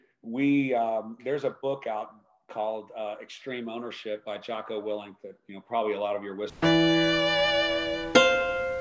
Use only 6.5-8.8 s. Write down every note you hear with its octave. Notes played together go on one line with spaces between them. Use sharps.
E3 D5
C5 F5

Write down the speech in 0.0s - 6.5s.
we um, there's a book out called uh, extreme ownership by jocko willink that you know probably a lot of your